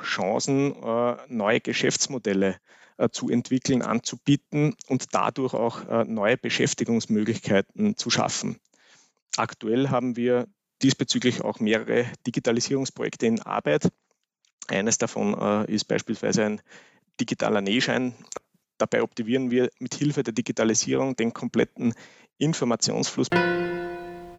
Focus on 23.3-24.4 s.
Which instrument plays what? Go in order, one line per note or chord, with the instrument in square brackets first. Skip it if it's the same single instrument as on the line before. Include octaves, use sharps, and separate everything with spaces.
[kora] F3 B4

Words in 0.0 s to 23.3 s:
Chancen, äh, neue Geschäftsmodelle zu entwickeln, anzubieten und dadurch auch neue Beschäftigungsmöglichkeiten zu schaffen. Aktuell haben wir diesbezüglich auch mehrere Digitalisierungsprojekte in Arbeit. Eines davon ist beispielsweise ein digitaler Nähschein, Dabei optimieren wir mit Hilfe der Digitalisierung den kompletten Informationsfluss